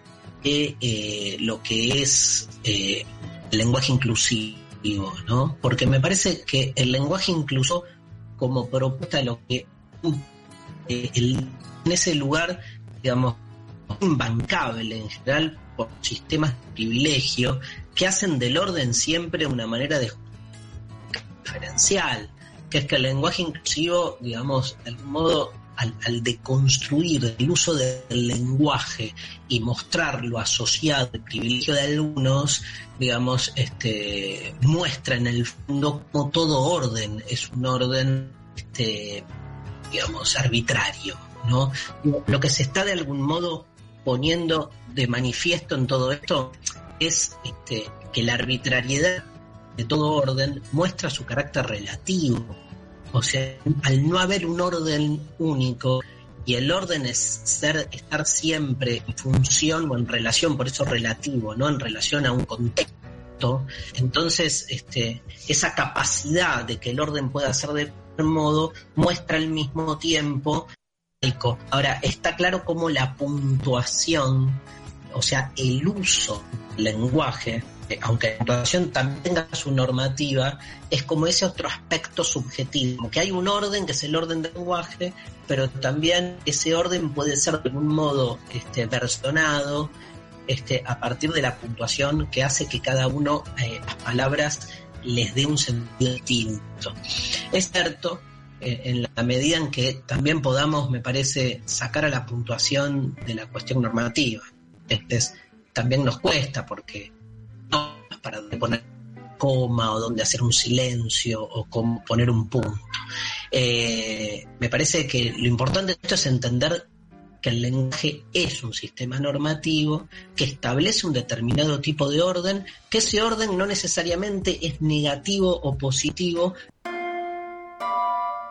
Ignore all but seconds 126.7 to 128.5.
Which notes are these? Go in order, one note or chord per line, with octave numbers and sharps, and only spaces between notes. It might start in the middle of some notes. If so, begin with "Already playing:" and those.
F4 F5
D5 F5 B5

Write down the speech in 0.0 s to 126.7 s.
eh, lo que es eh, el lenguaje inclusivo, ¿no? Porque me parece que el lenguaje incluso como propuesta lo que eh, en ese lugar, digamos, imbancable en general por sistemas de privilegio que hacen del orden siempre una manera de diferencial, que es que el lenguaje inclusivo, digamos, de algún modo, al, deconstruir el uso del lenguaje y mostrarlo asociado al privilegio de algunos, digamos, este, muestra en el fondo como todo orden es un orden, este, digamos, arbitrario, ¿no? Lo que se está de algún modo poniendo de manifiesto en todo esto es este, que la arbitrariedad de todo orden muestra su carácter relativo. O sea, al no haber un orden único y el orden es ser estar siempre en función o en relación, por eso relativo, no en relación a un contexto. Entonces, este, esa capacidad de que el orden pueda ser de modo muestra al mismo tiempo Ahora, está claro cómo la puntuación, o sea, el uso del lenguaje, aunque la puntuación también tenga su normativa, es como ese otro aspecto subjetivo, que hay un orden que es el orden del lenguaje, pero también ese orden puede ser de algún modo este, versionado este, a partir de la puntuación que hace que cada uno eh, las palabras les dé un sentido distinto. Es cierto eh, en la medida en que también podamos, me parece, sacar a la puntuación de la cuestión normativa. Entonces, también nos cuesta porque para dónde poner coma o dónde hacer un silencio o poner un punto. Eh, me parece que lo importante de esto es entender que el lenguaje es un sistema normativo que establece un determinado tipo de orden, que ese orden no necesariamente es negativo o positivo,